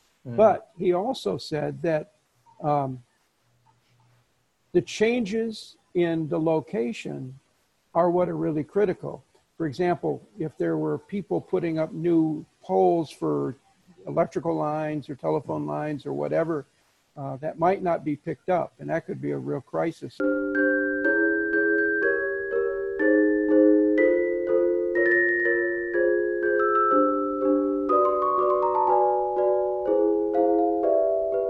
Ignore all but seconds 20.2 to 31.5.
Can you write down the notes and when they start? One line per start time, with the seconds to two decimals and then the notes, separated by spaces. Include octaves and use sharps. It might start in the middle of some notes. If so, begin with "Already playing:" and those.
Already playing: D4 G4 C5 F6
20.55 D4 G4 C5 G6
21.04 E4 G#4 C#5 G6
21.53 E4 G#4 C#5 G6
21.78 G6
22.02 G4 A#4 C#5 G#6
22.51 G4 A#4 C#5
22.99 D#4 G#4 C5 A6
23.49 D#4 G#4 C5
23.98 F4 A4 C5 B6
24.47 F4 A4 C5
24.95 F4 A#4 C#5 A#6
25.06 A6
25.11 A#6
25.29 A#6
25.40 A#6
25.45 F4 A#4 C#5 A6
25.94 F4 G#4 C5 G#6
26.42 F4 G#4 C5 G6
26.59 E6
26.75 E6
26.91 D4 G4 C5 E6
27.41 D4 G4 C5
27.89 F#4 B4 D5 D#6
28.05 C6
28.22 C#6
28.38 F#4 B4 D5 D6
28.50 C6
28.63 A#5
28.75 A5
28.87 F#4 B4 D5 G#5
29.37 F#4 B4 D5
29.86 E4 G#4 C5
30.34 E4 G#4 C5 F5
30.59 F5
30.83 G4 B4 D5 E5
31.32 G4 B4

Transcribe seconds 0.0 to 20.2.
But he also said that um, the changes in the location are what are really critical. For example, if there were people putting up new poles for electrical lines or telephone lines or whatever, uh, that might not be picked up, and that could be a real crisis.